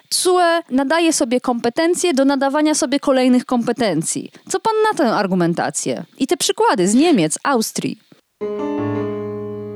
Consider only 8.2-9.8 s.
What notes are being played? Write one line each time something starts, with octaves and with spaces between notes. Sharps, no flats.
G#3
D4
A2
G#3